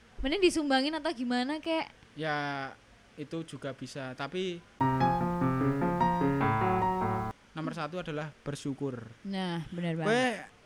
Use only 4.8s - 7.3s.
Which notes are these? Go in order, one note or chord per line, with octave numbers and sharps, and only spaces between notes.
C3 A#5
F3 G#5
F3
C3
C#3
F3
F3 A#5
C#3
A2
F#3
F#3 A#5
A2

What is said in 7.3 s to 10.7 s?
nomor satu adalah bersyukur Nah, benar banget.